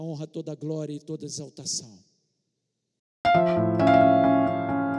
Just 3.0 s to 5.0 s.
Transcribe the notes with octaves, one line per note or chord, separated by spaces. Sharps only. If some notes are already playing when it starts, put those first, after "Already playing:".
F5
F3 E5
A2
C#4 E5
F5
E5
C#4
C#4
C#4
C#4